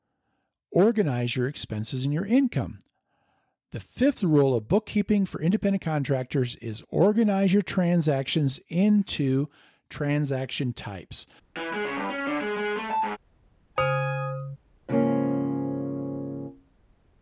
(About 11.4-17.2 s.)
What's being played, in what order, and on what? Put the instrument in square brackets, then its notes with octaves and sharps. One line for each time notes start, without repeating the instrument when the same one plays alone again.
[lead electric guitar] E3
G#3
C#3
G2
C#4
D3
G#3
G#3
A3
A5
G#2
[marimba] C#3 [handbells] C5 [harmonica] G#5 [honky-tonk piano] D#6
[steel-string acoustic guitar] G#2 C#3 F3 G3 A#3 C#4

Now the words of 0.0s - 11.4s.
organize your expenses and your income. The fifth rule of bookkeeping for independent contractors is organize your transactions into transaction types.